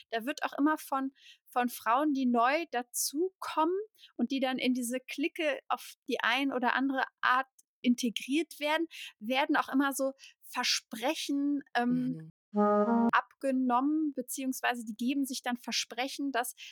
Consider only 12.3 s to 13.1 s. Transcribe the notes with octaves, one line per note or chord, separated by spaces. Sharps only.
G#3
A#3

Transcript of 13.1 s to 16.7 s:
abgenommen, beziehungsweise die geben sich dann Versprechen, dass